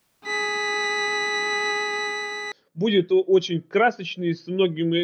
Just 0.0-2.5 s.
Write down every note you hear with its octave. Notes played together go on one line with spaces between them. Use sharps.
G#4 B6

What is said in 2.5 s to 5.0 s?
будет очень красочный, с многими